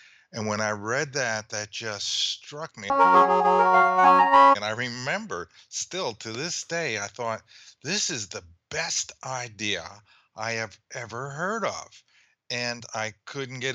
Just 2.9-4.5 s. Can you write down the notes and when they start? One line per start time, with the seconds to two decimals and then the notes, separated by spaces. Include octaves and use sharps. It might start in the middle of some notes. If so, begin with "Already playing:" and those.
Already playing: C#4
2.99 A#4
3.04 F#3
3.14 G#4
3.24 F#3 G#4
3.44 F#3 G#4
3.59 A#4
3.64 F#4
3.73 F5
3.84 F#3
3.98 F#5
4.03 C#4 G#5
4.18 C#4 A#5
4.33 B5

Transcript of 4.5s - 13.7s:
And I remember still to this day, I thought, this is the best idea I have ever heard of. And I couldn't get